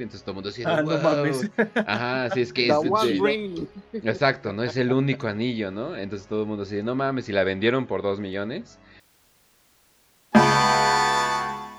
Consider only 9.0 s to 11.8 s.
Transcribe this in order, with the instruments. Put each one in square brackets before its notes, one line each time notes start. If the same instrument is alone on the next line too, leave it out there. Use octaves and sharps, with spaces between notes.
[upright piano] C#2 [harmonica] B3 F#4 A5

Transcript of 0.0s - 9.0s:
Entonces todo el mundo decía, ah, no mames. Ajá, sí, es que es. Exacto, ¿no? Es el único anillo, ¿no? Entonces todo el mundo decía, no mames, y la vendieron por dos millones.